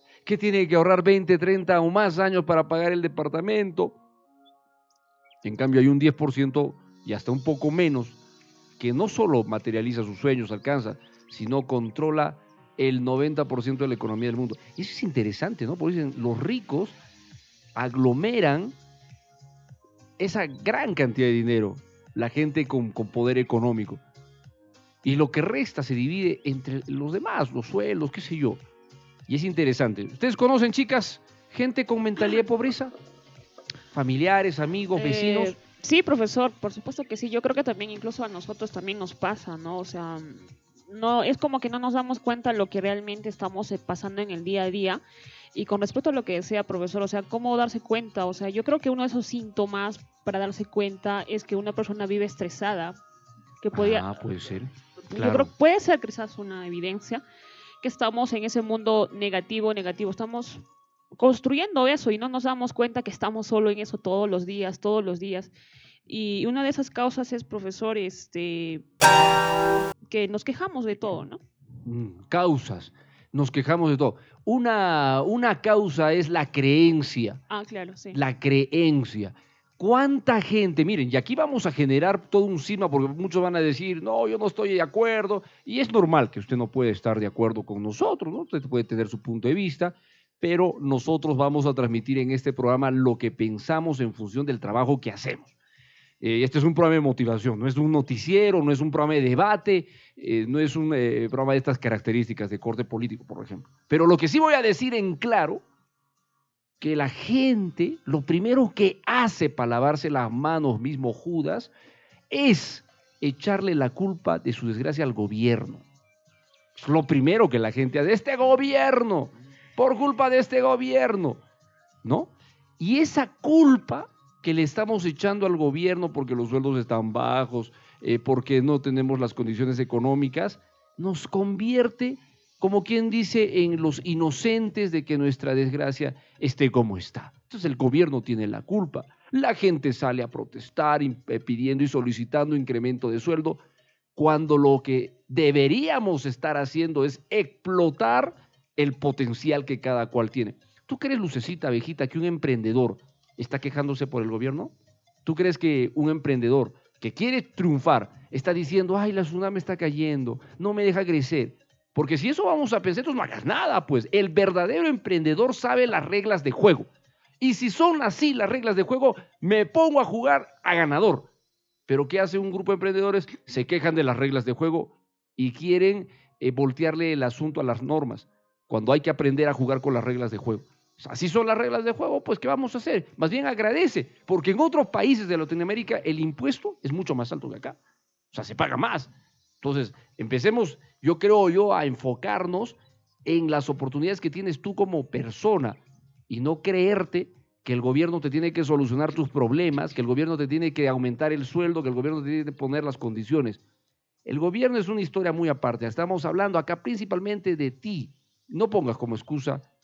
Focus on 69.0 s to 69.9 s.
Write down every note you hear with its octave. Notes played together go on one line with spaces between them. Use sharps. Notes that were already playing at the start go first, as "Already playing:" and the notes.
E3 G3 G5 A#5